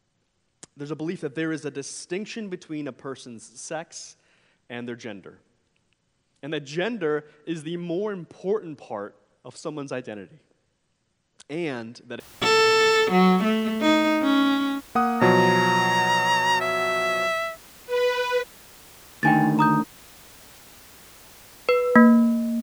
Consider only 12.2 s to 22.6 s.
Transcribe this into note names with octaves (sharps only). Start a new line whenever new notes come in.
A4
F#3
A3
D#4
C#4
A#3 F#5 D#6
B2 F3 F#3 A#5
E5
B4
D2 D#3 G5 G#5 A6
A#5 D#6 G6
B4
A#3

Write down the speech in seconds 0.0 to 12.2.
there's a belief that there is a distinction between a person's sex and their gender. And that gender is the more important part of someone's identity, and that